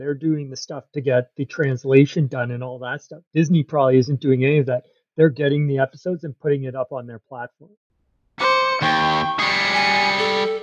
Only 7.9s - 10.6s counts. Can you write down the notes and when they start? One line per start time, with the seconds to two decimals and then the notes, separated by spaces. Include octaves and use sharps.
8.40 C5 D6 C#7
8.82 D#2 G5 C#6
9.39 G3 G#4 C#7
9.74 G#5
10.18 A4